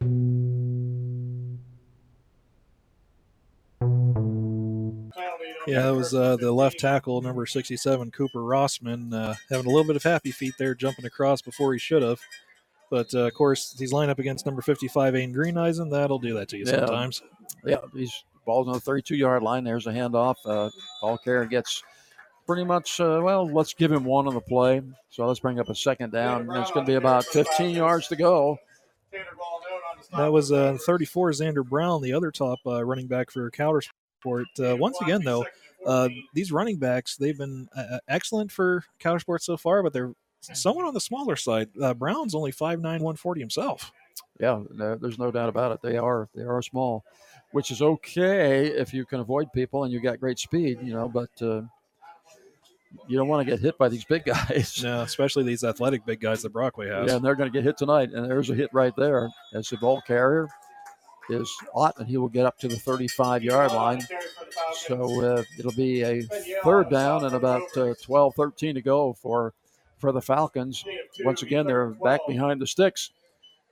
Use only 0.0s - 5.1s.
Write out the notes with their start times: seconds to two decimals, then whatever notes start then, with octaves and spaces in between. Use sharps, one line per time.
0.01 B2
3.81 B2
4.16 A2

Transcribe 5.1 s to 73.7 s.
Yeah, that was uh, the left tackle, number 67, Cooper Rossman, uh, having a little bit of happy feet there, jumping across before he should have. But uh, of course, he's lined up against number 55, Aiden Greeneisen. That'll do that to you Yeah. sometimes. Yeah, he's balls on the 32 yard line. There's a handoff. Uh, ball carrier gets pretty much, uh, well, let's give him one on the play. So let's bring up a second down. It's going to be about 15 yards to go. That was uh, 34, Xander Brown, the other top uh, running back for Coudersport. Uh, once again, though, uh, these running backs, they've been uh, excellent for Coudersport so far, but they're somewhat on the smaller side. Uh, Brown's only 5'9", 140 himself. Yeah, no, there's no doubt about it. They are they are small, which is okay if you can avoid people and you've got great speed, you know. But uh, you don't want to get hit by these big guys. No, especially these athletic big guys that Brockway has. Yeah, and they're going to get hit tonight. And there's a hit right there as the ball carrier is Ott, and he will get up to the 35 yard line. So uh, it'll be a third down and about uh, 12, 13 to go for for the Falcons. Once again, they're back behind the sticks.